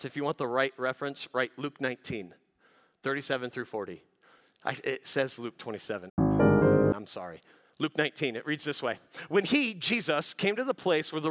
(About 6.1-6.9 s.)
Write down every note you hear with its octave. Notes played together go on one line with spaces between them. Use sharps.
G#1
G2 D3 G#3 D4 A#4 D5
G#1 G#4 C5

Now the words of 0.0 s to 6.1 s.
If you want the right reference, write Luke 19, 37 through 40. I, it says Luke 27.